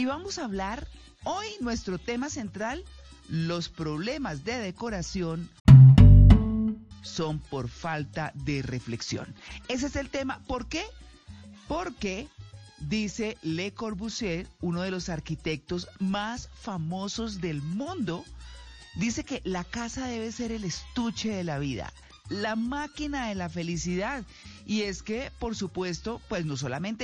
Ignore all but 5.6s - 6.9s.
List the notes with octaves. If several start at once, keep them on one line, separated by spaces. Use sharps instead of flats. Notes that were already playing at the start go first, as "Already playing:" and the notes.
C3
G1
A3